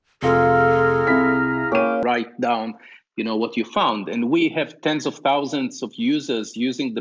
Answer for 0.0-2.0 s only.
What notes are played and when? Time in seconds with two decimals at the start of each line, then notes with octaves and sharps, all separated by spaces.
0.23 F1 G#3 F4 G#4 A4 A#5 F6
1.07 C2 C3 E4 G#5 B6
1.72 A#3 C#4 G#4 F5 G5 D6 F6 D#7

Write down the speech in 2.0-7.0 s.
write down you know what you found and we have tens of thousands of users using the